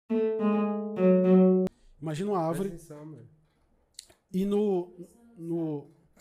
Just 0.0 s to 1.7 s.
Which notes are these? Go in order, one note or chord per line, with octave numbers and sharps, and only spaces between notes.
A3
G#3
F#3
F#3